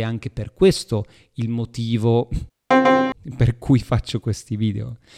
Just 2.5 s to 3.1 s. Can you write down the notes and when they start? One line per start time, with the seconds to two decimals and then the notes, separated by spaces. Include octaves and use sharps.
2.70 C4
2.85 C4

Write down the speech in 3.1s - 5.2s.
per cui faccio questi video.